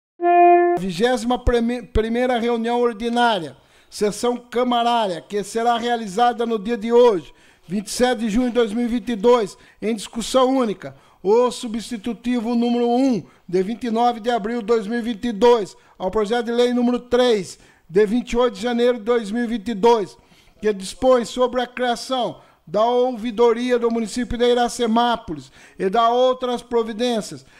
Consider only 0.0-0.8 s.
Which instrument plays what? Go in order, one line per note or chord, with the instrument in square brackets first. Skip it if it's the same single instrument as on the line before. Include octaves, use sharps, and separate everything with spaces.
[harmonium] F4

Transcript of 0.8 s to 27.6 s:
21ª reunião ordinária, sessão camarária, que será realizada no dia de hoje, 27 de junho de 2022, em discussão única, o substitutivo número 1, de 29 de abril de 2022, ao projeto de lei número 3, de 28 de janeiro de 2022, que dispõe sobre a criação da ouvidoria do município de Iracemápolis e da outras providências,